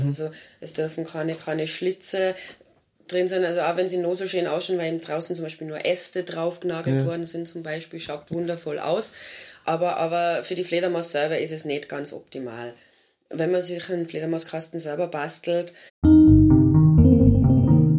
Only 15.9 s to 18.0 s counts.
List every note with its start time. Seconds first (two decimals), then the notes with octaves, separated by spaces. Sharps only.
16.04 F2 D#4
16.27 G1
16.50 C3
16.74 D#3
16.98 F2 A#3
17.05 C4
17.12 A#3
17.20 G1 C4
17.26 A#3
17.35 C4
17.42 C3 A#3
17.49 C4
17.57 A#3
17.64 C4
17.68 D#3 A#3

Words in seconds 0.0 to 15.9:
Also es dürfen keine, keine Schlitze drin sein. Also auch wenn sie noch so schön ausschauen, weil eben draußen zum Beispiel nur Äste draufgenagelt worden sind zum Beispiel, schaut wundervoll aus. Aber, aber für die Fledermaus selber ist es nicht ganz optimal. Wenn man sich einen Fledermauskasten selber bastelt,